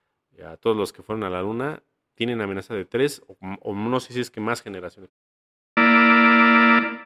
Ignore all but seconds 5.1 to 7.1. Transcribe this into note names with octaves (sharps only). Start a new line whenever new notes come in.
A#3 E4 D5